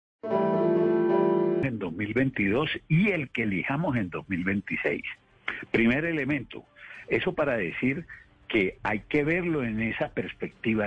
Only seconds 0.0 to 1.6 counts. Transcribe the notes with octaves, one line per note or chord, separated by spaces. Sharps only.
A3
E3 G3
F3 A3
F3 A3
E3 G3